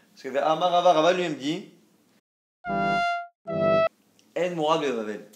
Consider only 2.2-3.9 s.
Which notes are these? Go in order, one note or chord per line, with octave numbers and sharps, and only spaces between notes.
G1 G2 E3 G3 F5
G1 G2 E3 G3 E5